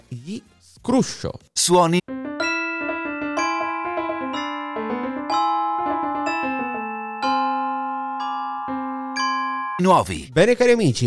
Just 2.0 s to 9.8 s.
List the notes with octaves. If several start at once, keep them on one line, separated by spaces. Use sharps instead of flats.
C4
D4
E4 F6 B6 E7
D4
E4
D4
D4
E4 G#5 C6 G#6 D7
E4
F4
E4
E4
C4
D4 B5 E6 A6 C7
A3
B3
C4
D4
E4 G#5 C6 E6
F4
D4
E4
D4
D4
E4 C6 E6 A6 E7
C4
B3
A3
C4 G#5 C6 F6
G#5 B5 D6 G#6
C4
C6 G#6 D7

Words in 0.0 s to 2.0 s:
gli Scruscio. Suoni